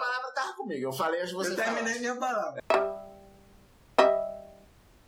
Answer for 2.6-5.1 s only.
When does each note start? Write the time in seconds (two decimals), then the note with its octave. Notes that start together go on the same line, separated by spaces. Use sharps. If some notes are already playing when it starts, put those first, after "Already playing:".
2.70 G3 E5
3.98 G3 D#5 E5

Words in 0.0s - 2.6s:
palavra tava comigo. Eu falei antes de ter- você Eu falar. terminei minha palavra.